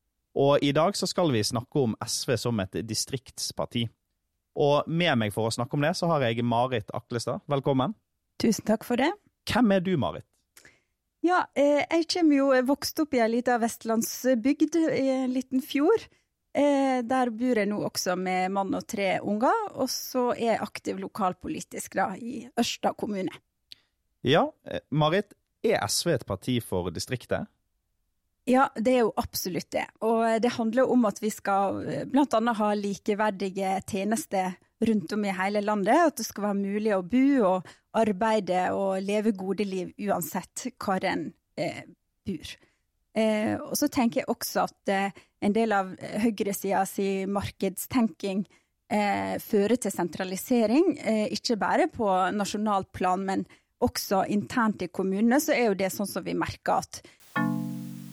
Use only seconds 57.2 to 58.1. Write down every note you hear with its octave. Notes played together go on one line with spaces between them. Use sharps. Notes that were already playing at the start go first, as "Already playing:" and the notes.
C#3 F#3 A#3 D4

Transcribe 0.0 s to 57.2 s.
Og i dag så skal vi snakke om SV som et distriktsparti. Og med meg for å snakke om det, så har jeg Marit Aklestad. Velkommen. Tusen takk for det. Hvem er du, Marit? Ja, eh, jeg kommer jo vokst opp i ei lita vestlandsbygd i en liten fjord. Eh, der bor jeg nå også med mann og tre unger, og så er jeg aktiv lokalpolitisk da i Ørsta kommune. Ja, eh, Marit, er SV et parti for distriktet? Ja, det er jo absolutt det. Og det handler om at vi skal bl.a. blant annet ha likeverdige tjenester rundt om i hele landet. At det skal være mulig å bo og arbeide og leve gode liv uansett hvor en eh, bor. Eh, og så tenker jeg også at eh, en del av høyresida si markedstenking eh, fører til sentralisering, eh, ikke bare på nasjonalt plan, men også internt i kommunene, så er jo det sånn som vi merker at